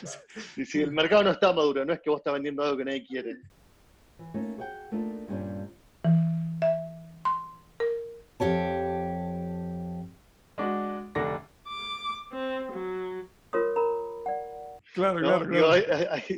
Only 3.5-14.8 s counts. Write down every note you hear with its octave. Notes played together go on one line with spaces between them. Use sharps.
E3
A3 A#3 C#4 D#4 F4
F#4 G#4 C5 E5 F#5 G5
A3 A#3 D4 D#4 F4
G2 A#2 G3 A3 C#4 D4
E3
E5
C6
A#4
F2 G4 C#5 A5
G#3 D4 F#4
F1 D3 D4 A#6
D6
C4
F#3
F4 A#4 C#5 C6 D#6
A#4 A#5 B5
D5 F#5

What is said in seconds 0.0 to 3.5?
Y si el mercado no está maduro, no es que vos estás vendiendo algo que nadie quiere.